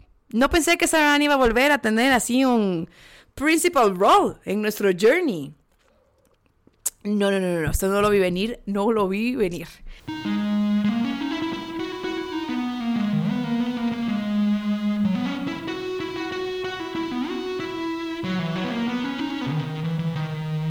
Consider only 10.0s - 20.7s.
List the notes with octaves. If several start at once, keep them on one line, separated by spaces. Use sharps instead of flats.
D#4
G#3
G#3
A#3
C#4
D#4
E4
E4
E4
F#4
E4
F#4
E4
D#4
B3
A#3
G#3
D#3
B3
A#3
B3
A#3
A#3
G#3
F#3
B3
C#4
E4
F#4
E4
F#4
F#4
F#4
E4
E4
B3
F#4
E4
F#3
E3
F#3
B3
A#3
B3
C#4
D#4
C#4
B3
C#3
D#3
E3
E3
D#3